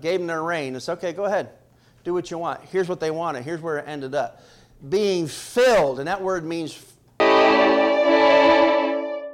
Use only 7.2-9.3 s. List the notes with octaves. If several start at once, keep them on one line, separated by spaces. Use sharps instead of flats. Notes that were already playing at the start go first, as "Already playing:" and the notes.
Already playing: A3 C#4 E4 G4 D#5
D5
C#4 E4 A4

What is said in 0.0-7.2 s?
gave them their rein. It's okay, go ahead, do what you want. Here's what they wanted, here's where it ended up. Being filled, and that word means